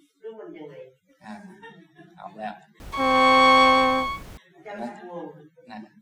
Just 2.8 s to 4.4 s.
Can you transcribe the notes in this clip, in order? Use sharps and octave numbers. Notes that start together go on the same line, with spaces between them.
C4 C#6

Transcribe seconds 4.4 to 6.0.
จะงงนะ